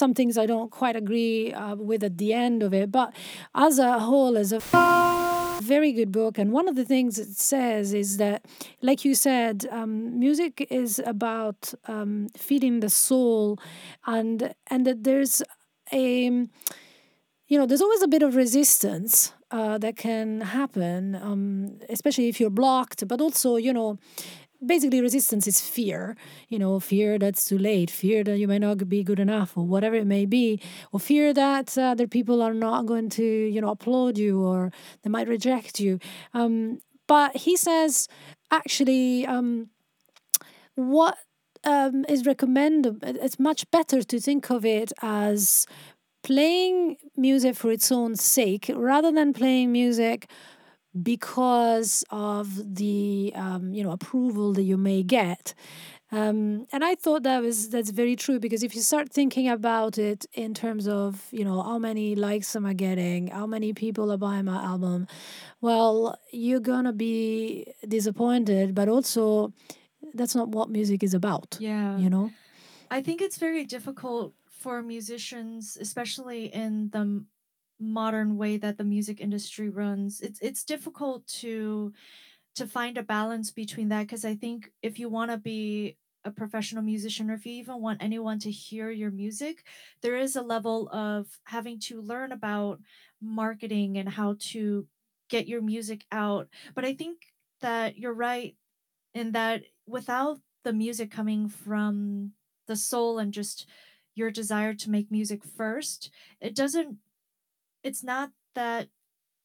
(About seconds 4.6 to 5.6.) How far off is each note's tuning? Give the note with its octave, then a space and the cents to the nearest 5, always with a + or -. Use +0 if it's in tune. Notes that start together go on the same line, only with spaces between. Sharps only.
F4 -5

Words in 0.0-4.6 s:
some things I don't quite agree uh, with at the end of it, but as a whole, it's a